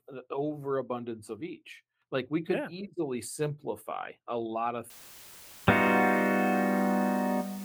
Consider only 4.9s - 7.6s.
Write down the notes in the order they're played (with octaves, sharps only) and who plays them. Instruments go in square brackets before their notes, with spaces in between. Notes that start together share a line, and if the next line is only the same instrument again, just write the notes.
[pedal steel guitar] G3 B3 D#4 F4 F#4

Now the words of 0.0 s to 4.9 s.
an overabundance of each. Like we could Yeah. easily simplify a lot of